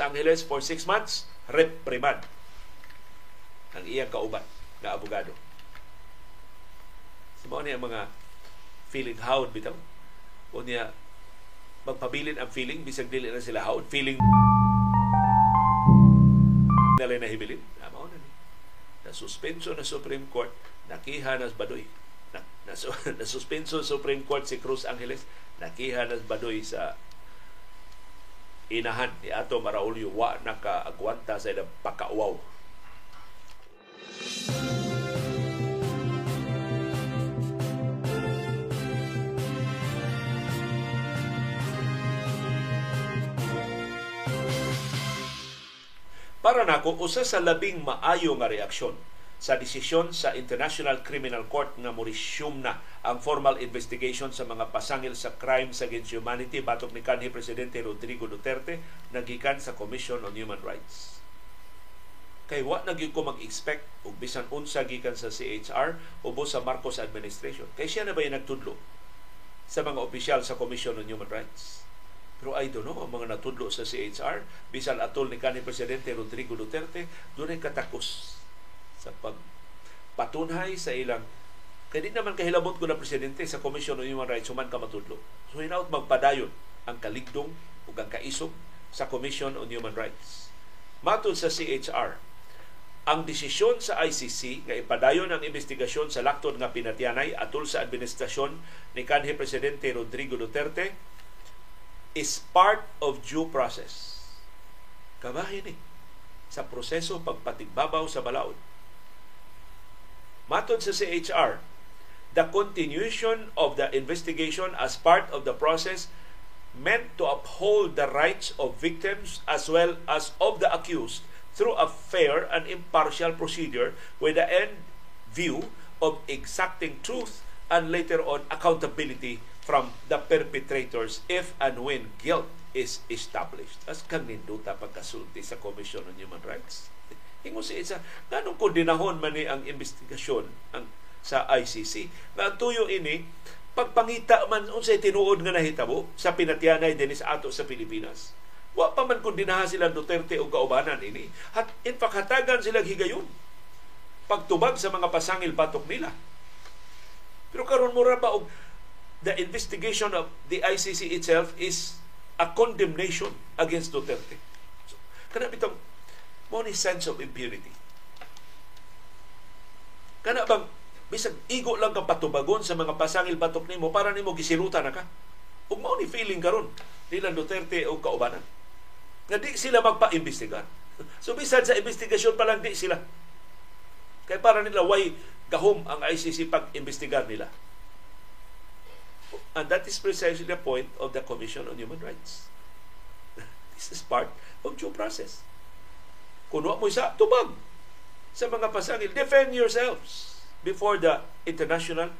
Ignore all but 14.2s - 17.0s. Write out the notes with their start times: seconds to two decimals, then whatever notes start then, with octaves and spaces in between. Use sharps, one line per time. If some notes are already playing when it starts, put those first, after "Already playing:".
Already playing: C2 A#2 G3 A5
14.33 D6
14.94 A#5
15.13 G5
15.24 A5
15.55 C6
15.86 D2 C3 E3 G3
16.70 D6
16.78 C6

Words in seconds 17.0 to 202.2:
na lang nahibilin mao na ni na suspenso na Supreme Court, nakiha nas badoy. Na, na, na suspenso Supreme Court si Cruz Angeles, nakiha nas badoy sa inahan ni Ato Maraulio wa nakaagwanta sa ilang pakauwaw. Para nako usa sa labing maayo nga reaksyon sa desisyon sa International Criminal Court nga morisyum na ang formal investigation sa mga pasangil sa crimes against humanity batok ni kanhi presidente Rodrigo Duterte nagikan sa Commission on Human Rights. Kay wa na ko mag-expect og bisan unsa gikan sa CHR o sa Marcos administration. Kay siya na ba nagtudlo sa mga opisyal sa Commission on Human Rights? Pero I don't know, ang mga natudlo sa CHR, bisan atol ni kanhi Presidente Rodrigo Duterte, doon ay katakos sa pagpatunhay sa ilang kaya di naman kahilabot ko na presidente sa Commission on Human Rights human ka matudlo. So hinaut magpadayon ang kaligdong ug ang kaisog sa Commission on Human Rights. Matod sa CHR, ang desisyon sa ICC nga ipadayon ang investigasyon sa laktod nga pinatyanay atol sa administrasyon ni kanhi presidente Rodrigo Duterte is part of due process. Kabahin ni sa proseso pagpatigbabaw sa balaod Matod sa CHR, the continuation of the investigation as part of the process meant to uphold the rights of victims as well as of the accused through a fair and impartial procedure with the end view of exacting truth and later on accountability from the perpetrators if and when guilt is established. As kang ninduta pagkasulti sa Commission on Human Rights. Ingon si isa, ganong kondinahon man ni ang investigasyon ang sa ICC. Nga tuyo ini, pagpangita man unsay tinuod nga nahitabo sa pinatyanay dinhi sa ato sa Pilipinas. Wa pa man kondinaha sila Duterte o kaubanan ini. Hat in fact hatagan sila higayon. Pagtubag sa mga pasangil patok nila. Pero karon mura ba og the investigation of the ICC itself is a condemnation against Duterte. So, kana bitong mo ni sense of impunity. Kana bang bisag igo lang ka patubagon sa mga pasangil batok nimo para nimo gisirutan na ka. Ug mao ni feeling karon nila Duterte o kaubanan. Nga di sila magpa-imbestigar. So bisan sa investigasyon pa lang di sila. Kay para nila way gahom ang ICC pag-imbestigar nila. And that is precisely the point of the Commission on Human Rights. This is part of due process. Kuno mo sa tubag sa mga pasangil. Defend yourselves before the International